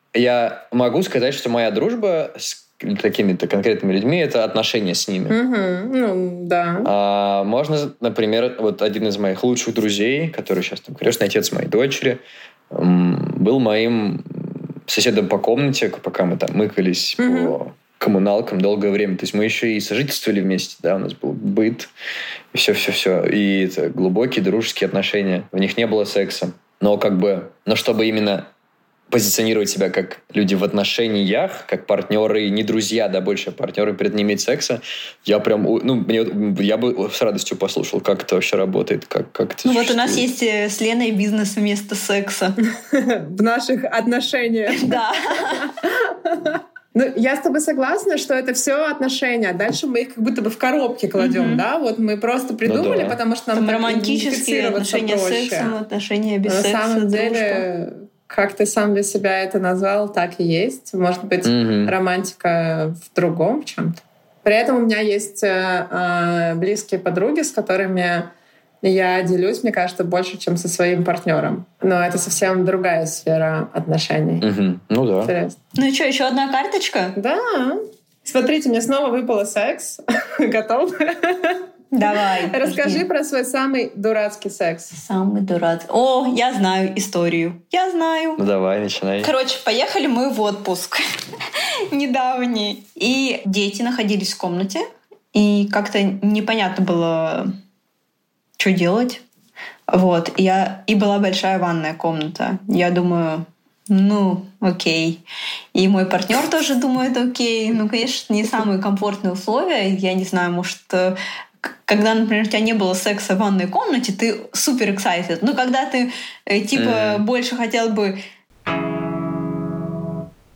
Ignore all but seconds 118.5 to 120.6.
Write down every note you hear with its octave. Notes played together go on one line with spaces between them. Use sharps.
F#2 C#3 E3 G#3